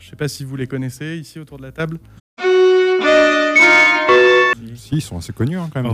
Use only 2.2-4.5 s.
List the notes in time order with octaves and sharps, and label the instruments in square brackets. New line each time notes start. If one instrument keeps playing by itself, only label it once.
[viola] F#4
D4 D#5
[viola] D#4 F4 [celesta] C#7
[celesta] F#4 B4 C#6 [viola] A5